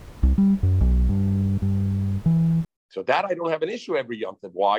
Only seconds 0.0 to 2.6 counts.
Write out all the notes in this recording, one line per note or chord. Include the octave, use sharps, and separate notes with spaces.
C2
G3
F#2
B1
G2
G2
E3